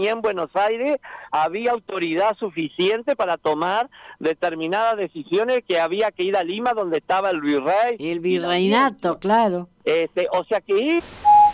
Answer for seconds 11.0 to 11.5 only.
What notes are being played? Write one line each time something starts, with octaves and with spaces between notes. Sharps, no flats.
G#5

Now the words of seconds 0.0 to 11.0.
ni en Buenos Aires había autoridad suficiente para tomar determinadas decisiones que había que ir a Lima donde estaba el virrey. El virreinato claro este, o sea que